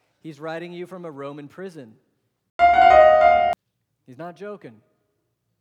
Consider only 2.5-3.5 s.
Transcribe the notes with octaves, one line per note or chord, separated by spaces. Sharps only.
F5
F#5
F5
D#5
F5